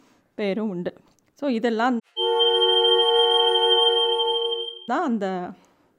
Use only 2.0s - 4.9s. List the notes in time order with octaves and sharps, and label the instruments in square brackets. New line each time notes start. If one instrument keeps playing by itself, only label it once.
[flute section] F#4 A#4 A5 [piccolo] G7